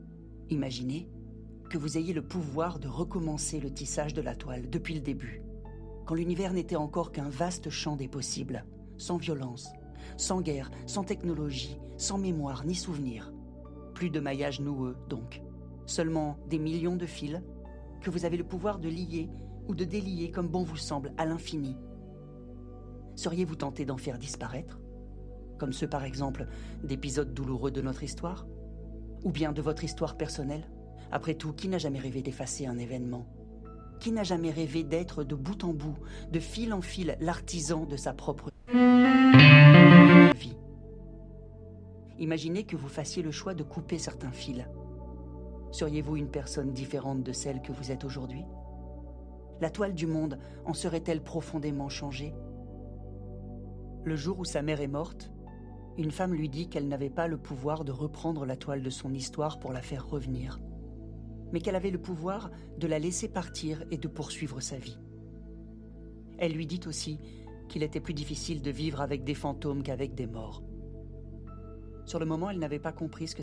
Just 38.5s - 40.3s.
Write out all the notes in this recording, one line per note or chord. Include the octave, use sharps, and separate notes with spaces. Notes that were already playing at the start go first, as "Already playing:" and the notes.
B3
C4
C3
D3 D4
F3
F3
F3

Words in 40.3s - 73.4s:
vie? Imaginez que vous fassiez le choix de couper certains fils. Seriez-vous une personne différente de celle que vous êtes aujourd'hui? La toile du monde en serait-elle profondément changée? Le jour où sa mère est morte, une femme lui dit qu'elle n'avait pas le pouvoir de reprendre la toile de son histoire pour la faire revenir, mais qu'elle avait le pouvoir de la laisser partir et de poursuivre sa vie. Elle lui dit aussi qu'il était plus difficile de vivre avec des fantômes qu'avec des morts. Sur le moment, elle n'avait pas compris ce que